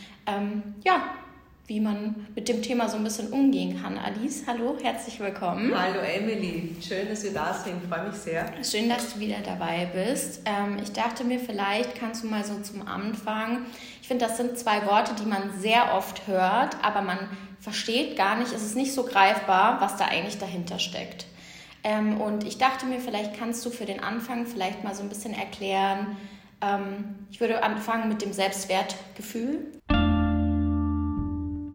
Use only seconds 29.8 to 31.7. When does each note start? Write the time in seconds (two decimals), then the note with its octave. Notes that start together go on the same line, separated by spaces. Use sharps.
29.90 E2 A3 D4 F5
31.17 E2 G2